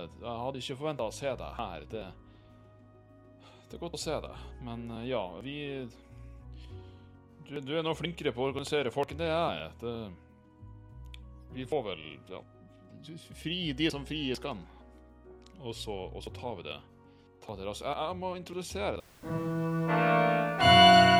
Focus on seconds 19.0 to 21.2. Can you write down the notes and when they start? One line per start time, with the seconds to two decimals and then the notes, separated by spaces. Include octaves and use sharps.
19.24 E3
19.88 A3 A#3 D4
20.59 F#2 B2 E4 F#4 F5 F#5 F#6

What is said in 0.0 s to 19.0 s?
Jeg hadde ikke forventa å se deg her. Det, det er godt å se deg, men eh, ja, vi Du, du er nå flinkere på å organisere folk enn det jeg er. Det, vi får vel ja, fri de som fries kan, og så, og så tar vi det. Ta det raskt. Jeg, jeg må introdusere